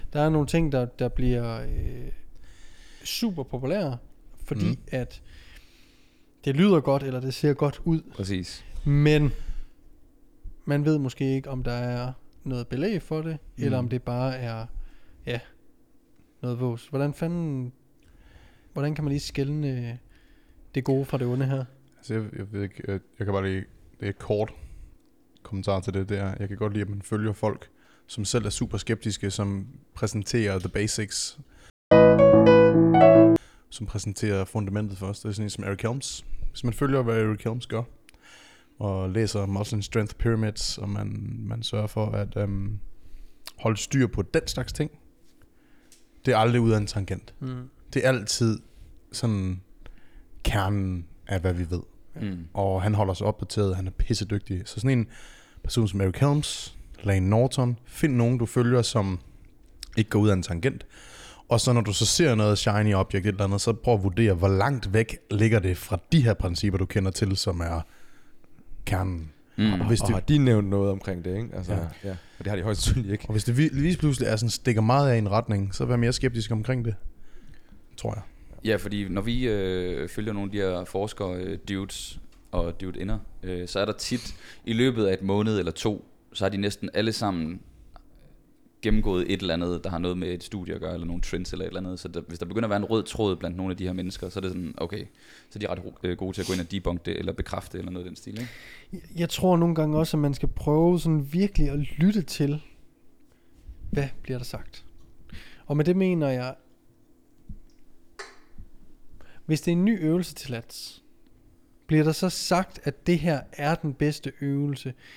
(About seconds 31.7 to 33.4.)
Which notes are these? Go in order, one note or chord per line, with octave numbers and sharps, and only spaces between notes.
A1 B4 D#5
C#5
A1
B4
E3
F#5
C#5 E5
A2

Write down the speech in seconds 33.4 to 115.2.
som præsenterer fundamentet først. Det er sådan en som Eric Helms. Hvis man følger, hvad Eric Helms gør, og læser Muscle Strength Pyramids, og man, man sørger for at um, holde styr på den slags ting, det er aldrig ud af en tangent. Mm. Det er altid sådan kernen af, hvad vi ved Mm. og han holder sig opdateret, han er pissedygtig. Så sådan en person som Eric Helms, Lane Norton, find nogen, du følger, som ikke går ud af en tangent. Og så når du så ser noget shiny objekt et eller andet, så prøv at vurdere, hvor langt væk ligger det fra de her principper, du kender til, som er kernen. Mm. Og hvis Og det, har de nævnt noget omkring det, ikke? Altså, Ja. ja. Og det har de højst sandsynligt ikke. og hvis det vi- lige pludselig er sådan, stikker meget af i en retning, så vær mere skeptisk omkring det. Tror jeg. Ja, fordi når vi øh, følger nogle af de her forskere, øh, dudes, og dude inder, øh, så er der tit i løbet af et måned eller to, så har de næsten alle sammen gennemgået et eller andet, der har noget med et studie at gøre, eller nogle trends eller et eller andet. Så der, hvis der begynder at være en rød tråd blandt nogle af de her mennesker, så er det sådan, okay, så er de ret øh, gode til at gå ind og debunk det, eller bekræfte eller noget af den stil. Ikke? Jeg- Jeg tror nogle gange også, at man skal prøve sådan virkelig at lytte til, hvad bliver der sagt. Og med det mener jeg, hvis det er en ny øvelse til lats, bliver der så sagt, at det her er den bedste øvelse,